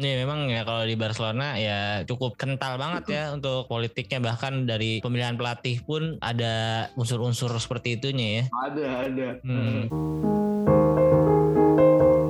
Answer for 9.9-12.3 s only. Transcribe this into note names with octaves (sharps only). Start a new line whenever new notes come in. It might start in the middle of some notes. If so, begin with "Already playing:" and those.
Already playing: D#2
G#3
D#2 C5
C5
D#2
G#4
D#3 G#4
C5
D#2 C5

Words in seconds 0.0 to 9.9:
Nih memang ya kalau di Barcelona ya cukup kental banget ya untuk politiknya bahkan dari pemilihan pelatih pun ada unsur-unsur seperti itunya ya. Ada, ada. Hmm.